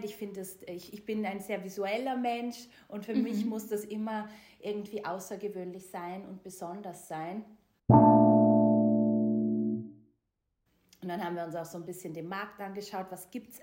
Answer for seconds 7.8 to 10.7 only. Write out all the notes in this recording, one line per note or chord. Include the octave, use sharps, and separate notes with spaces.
A#2 A3 D4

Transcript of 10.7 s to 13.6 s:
Und dann haben wir uns auch so ein bisschen den Markt angeschaut, was gibt es